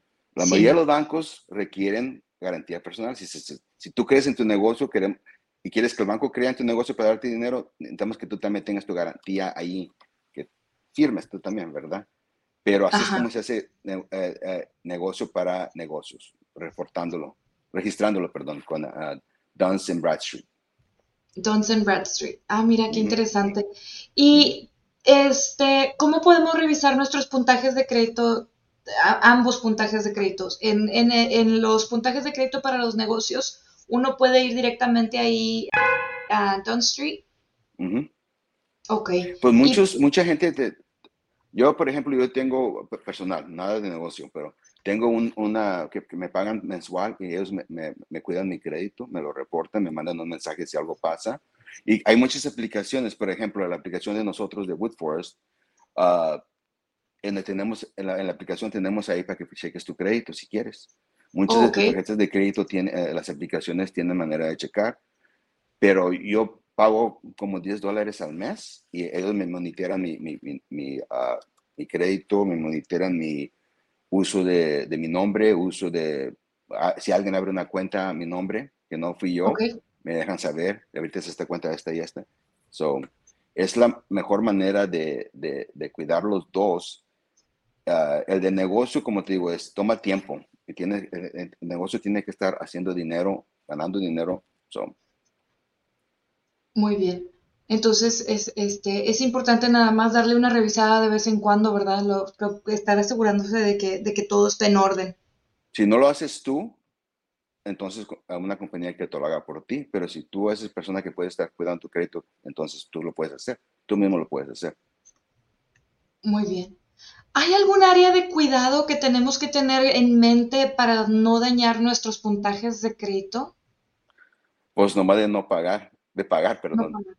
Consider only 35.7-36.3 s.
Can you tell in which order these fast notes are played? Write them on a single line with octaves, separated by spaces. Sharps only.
G#5 B4 C5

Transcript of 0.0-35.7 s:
La mayoría de los bancos requieren garantía personal. Si se, Si tú crees en tu negocio queremos, y quieres que el banco crea en tu negocio para darte dinero, necesitamos que tú también tengas tu garantía ahí, que firmes tú también, ¿verdad? Pero así es como se hace eh, eh, negocio para negocios, reportándolo, registrándolo, perdón, con uh, Duns Bradstreet. Duns Bradstreet. Ah, mira, qué interesante. Y este, ¿cómo podemos revisar nuestros puntajes de crédito, ambos puntajes de créditos? En, en, en, los puntajes de crédito para los negocios, uno puede ir directamente ahí